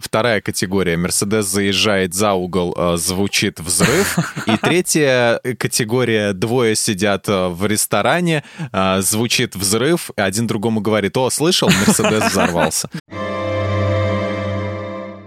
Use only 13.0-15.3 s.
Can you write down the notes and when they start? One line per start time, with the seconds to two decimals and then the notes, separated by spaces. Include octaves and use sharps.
13.11 G2 G#3 E4 C5 D5